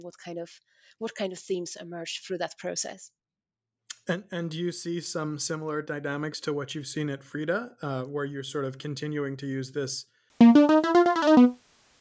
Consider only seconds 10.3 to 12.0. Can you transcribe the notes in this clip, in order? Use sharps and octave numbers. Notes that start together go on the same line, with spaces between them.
A#3
D4
D#4
E4
F4
F4
E4
D4
D#4
B3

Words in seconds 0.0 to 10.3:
what kind of what kind of themes emerged through that process. And and do you see some similar dynamics to what you've seen at Frida, uh, where you're sort of continuing to use this